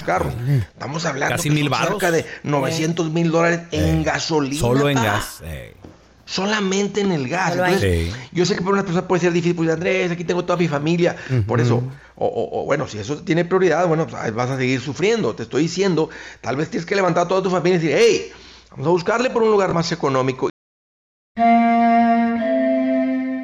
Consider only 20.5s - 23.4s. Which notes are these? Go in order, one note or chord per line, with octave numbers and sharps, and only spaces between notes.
A#3 F5
C4 E5